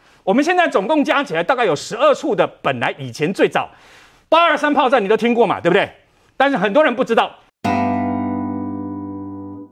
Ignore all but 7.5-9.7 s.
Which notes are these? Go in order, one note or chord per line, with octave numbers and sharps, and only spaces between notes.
G2 B3 D#4 E5 F5